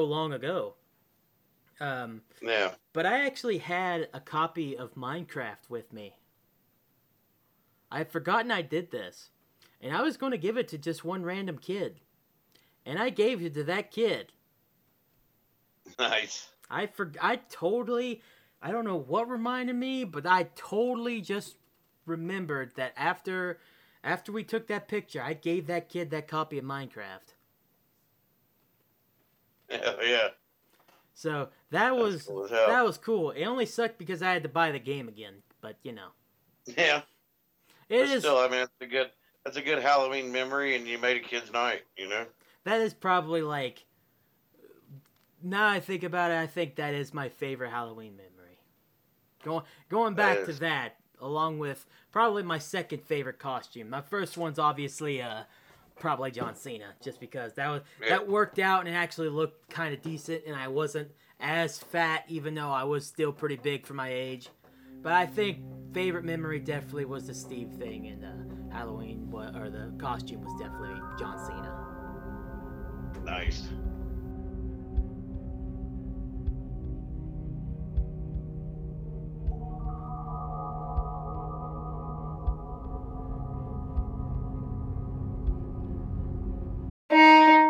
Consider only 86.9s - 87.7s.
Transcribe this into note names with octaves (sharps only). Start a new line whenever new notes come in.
D#4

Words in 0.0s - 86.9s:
long ago. Um, Yeah, but I actually had a copy of Minecraft with me. I had forgotten I did this. And I was going to give it to just one random kid. And I gave it to that kid. nice. I for I totally I don't know what reminded me, but I totally just remembered that after after we took that picture, I gave that kid that copy of Minecraft. Yeah, yeah. So that was cool that was cool. It only sucked because I had to buy the game again, but you know. yeah. It is still, I mean, it's a good. That's a good Halloween memory, and you made a kid's night. You know. that is probably like now I think about it, I think that is my favorite Halloween memory. Going going back That to that, along with probably my second favorite costume. My first one's obviously uh probably John Cena, just because that was Yeah. that worked out and it actually looked kind of decent, and I wasn't as fat, even though I was still pretty big for my age. But I think favorite memory definitely was the Steve thing, and the Halloween or the costume was definitely John Cena. Nice.